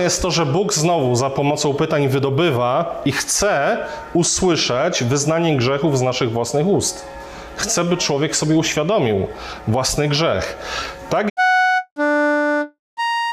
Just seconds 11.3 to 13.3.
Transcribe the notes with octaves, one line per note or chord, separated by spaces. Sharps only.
F#5
D4
A#5